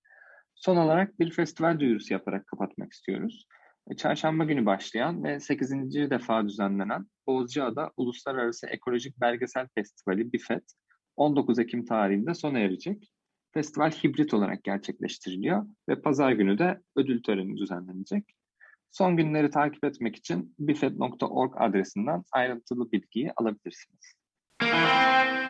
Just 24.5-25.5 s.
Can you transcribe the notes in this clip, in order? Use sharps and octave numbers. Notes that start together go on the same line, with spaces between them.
A#3
E3
C4